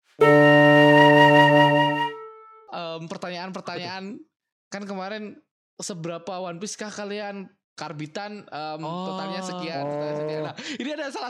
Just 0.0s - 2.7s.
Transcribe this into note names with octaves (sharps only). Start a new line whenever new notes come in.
D3 A4 A#5